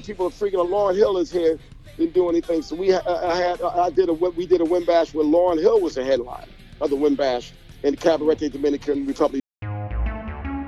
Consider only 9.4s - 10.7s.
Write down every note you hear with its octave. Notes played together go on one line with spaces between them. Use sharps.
G#2
A#1
A3
D2
C#4